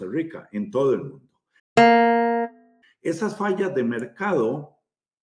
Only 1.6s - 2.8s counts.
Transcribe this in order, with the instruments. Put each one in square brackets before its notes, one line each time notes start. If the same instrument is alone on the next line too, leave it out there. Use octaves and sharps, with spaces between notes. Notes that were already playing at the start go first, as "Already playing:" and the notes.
[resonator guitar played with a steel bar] A#3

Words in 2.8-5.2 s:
Esas fallas de mercado